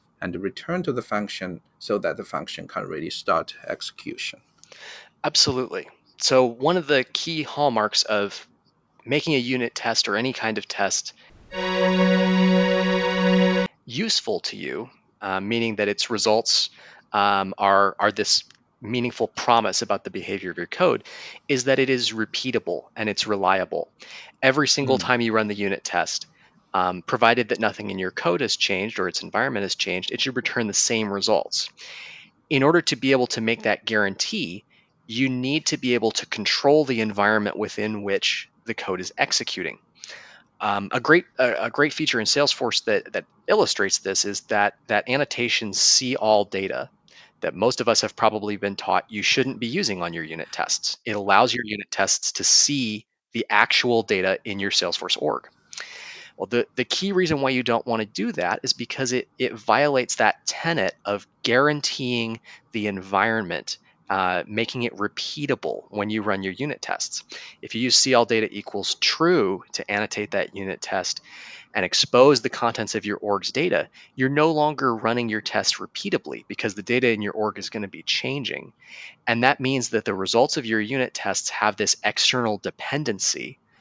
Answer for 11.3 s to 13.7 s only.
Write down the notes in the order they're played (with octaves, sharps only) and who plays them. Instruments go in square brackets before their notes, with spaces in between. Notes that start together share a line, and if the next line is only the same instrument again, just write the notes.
[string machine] F#3 B4 C#5 A#5